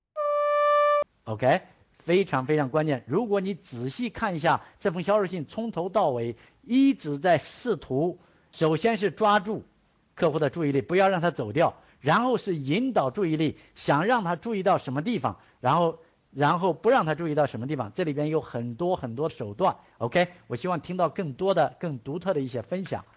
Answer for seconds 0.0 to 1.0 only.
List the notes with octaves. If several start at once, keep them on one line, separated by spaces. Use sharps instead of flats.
D5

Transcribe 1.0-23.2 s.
，OK，非常非常关键。如果你仔细看一下这封销售信，从头到尾一直在试图，首先是抓住客户的注意力，不要让他走掉，然后是引导注意力，想让他注意到什么地方，然后然后不让他注意到什么地方。这里边有很多很多手段，OK，我希望听到更多的、更独特的一些分享。